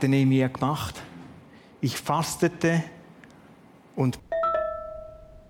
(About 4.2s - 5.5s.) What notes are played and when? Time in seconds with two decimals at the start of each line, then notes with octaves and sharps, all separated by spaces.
4.32 E5
4.43 E6
4.54 D#5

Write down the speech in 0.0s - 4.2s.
er mir gemacht? Ich fastete und